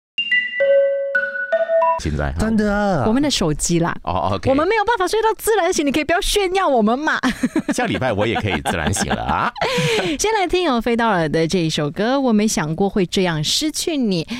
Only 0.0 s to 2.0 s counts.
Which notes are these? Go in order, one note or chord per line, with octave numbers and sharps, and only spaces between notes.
F7
B6
C#5
F#6
E5
B5